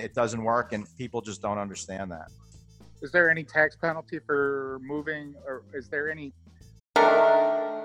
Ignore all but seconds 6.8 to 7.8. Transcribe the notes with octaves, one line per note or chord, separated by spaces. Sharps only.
D#3 A3 D4 A#4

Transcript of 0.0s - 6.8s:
It doesn't work, and people just don't understand that. Is there any tax penalty for moving, or is there any?